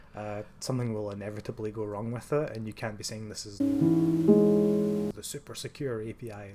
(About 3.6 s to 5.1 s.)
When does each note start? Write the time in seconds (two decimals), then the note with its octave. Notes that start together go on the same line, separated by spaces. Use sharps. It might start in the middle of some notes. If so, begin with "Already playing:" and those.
Already playing: G#2 C#4
3.81 E3
4.28 G#3